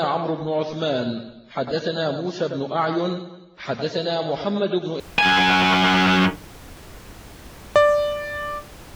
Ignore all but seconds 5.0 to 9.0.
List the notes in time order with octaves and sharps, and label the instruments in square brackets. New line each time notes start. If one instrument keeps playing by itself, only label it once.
[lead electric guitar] F#2 G#5
[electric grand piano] D5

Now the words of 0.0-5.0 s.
عمرو بن عثمان حدثنا موسى بن أعين حدثنا محمد بن